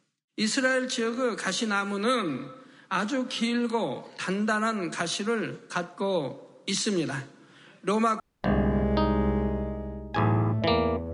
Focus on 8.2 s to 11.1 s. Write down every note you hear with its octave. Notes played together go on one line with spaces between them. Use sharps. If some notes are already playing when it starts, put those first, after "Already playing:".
G1 C2 G#3
D#4
B1 E2 A2 A3 G#5
E2 E3 A#3